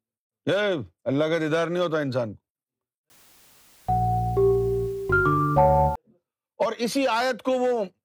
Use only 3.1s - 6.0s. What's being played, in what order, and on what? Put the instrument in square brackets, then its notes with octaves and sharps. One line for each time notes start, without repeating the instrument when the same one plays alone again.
[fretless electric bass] A#1 [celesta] F#5
[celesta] G4
[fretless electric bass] G1 [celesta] F#4 F6
[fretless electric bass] D3 [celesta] D6
[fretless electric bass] D2 [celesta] C#5 F#5 A5